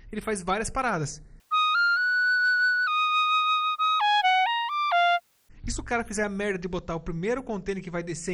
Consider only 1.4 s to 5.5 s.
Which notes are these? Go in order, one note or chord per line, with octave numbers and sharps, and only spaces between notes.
D#6
F6
F#6
D#6
D#6
G#5
F#5
A#5
D6
F5